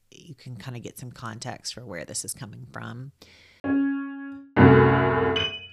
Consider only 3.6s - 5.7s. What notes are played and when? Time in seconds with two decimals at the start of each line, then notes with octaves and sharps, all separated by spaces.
3.64 C#4
4.56 C2 F#2 A2
5.36 D#7 F#7